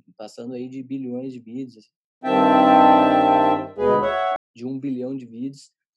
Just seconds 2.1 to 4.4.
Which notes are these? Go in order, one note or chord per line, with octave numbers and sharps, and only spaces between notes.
G2 D#3 C4 E5 G5 A5
D2 B2 G#3 G#4 B4
C#5 E5 F#5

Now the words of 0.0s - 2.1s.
passando aí de bilhões de vídeos,